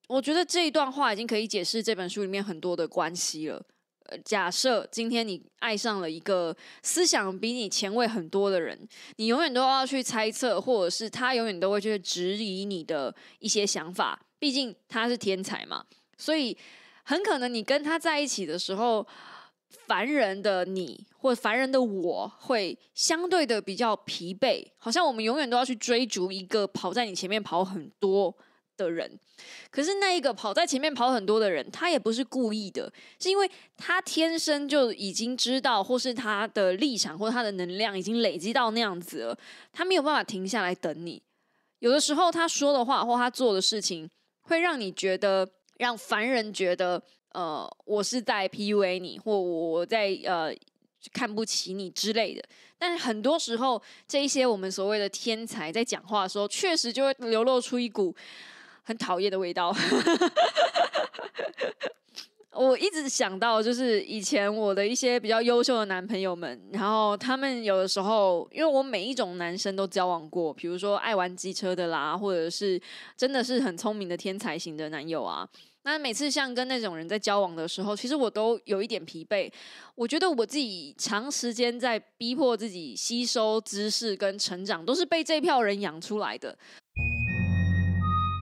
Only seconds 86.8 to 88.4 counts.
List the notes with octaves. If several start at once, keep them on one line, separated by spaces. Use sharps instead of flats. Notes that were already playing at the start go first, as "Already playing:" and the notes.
D#2 A#2 D#7
F#1 F3 F#3 A#6
D#6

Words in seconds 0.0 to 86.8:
我觉得这一段话已经可以解释这本书里面很多的关系了。呃，假设今天你爱上了一个思想比你前卫很多的人，你永远都要去猜测，或者是他永远都会去质疑你的一些想法。毕竟他是天才嘛，所以很可能你跟他在一起的时候，凡人的你或凡人的我会相对的比较疲惫，好像我们永远都要去追逐一个跑在你前面跑很多。的人，可是那一个跑在前面跑很多的人，他也不是故意的，是因为他天生就已经知道，或是他的立场或他的能量已经累积到那样子了，他没有办法停下来等你。有的时候他说的话或他做的事情，会让你觉得，让凡人觉得，呃，我是在 PUA 你，或我在呃 看不起你之类的。但很多时候，这一些我们所谓的天才在讲话的时候，确实就会流露出一股。很讨厌的味道。我一直想到，就是以前我的一些比较优秀的男朋友们，然后他们有的时候，因为我每一种男生都交往过，比如说爱玩机车的啦，或者是真的是很聪明的天才型的男友啊。那每次像跟那种人在交往的时候，其实我都有一点疲惫。我觉得我自己长时间在逼迫自己吸收知识跟成长，都是被这票人养出来的。